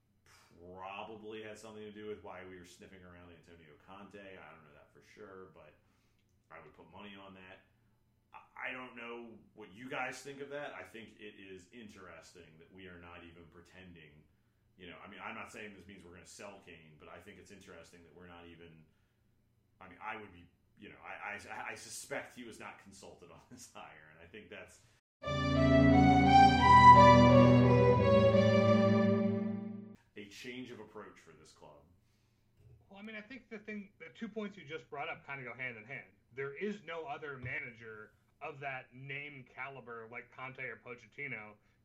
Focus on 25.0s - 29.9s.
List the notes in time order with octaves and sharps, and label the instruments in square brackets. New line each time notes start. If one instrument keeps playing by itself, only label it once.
[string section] E2 C#3 G3 D5
E5
F#5
G5
E2 B2 G3 B5
D5
C#5
B4
A2 G3 C#5
D5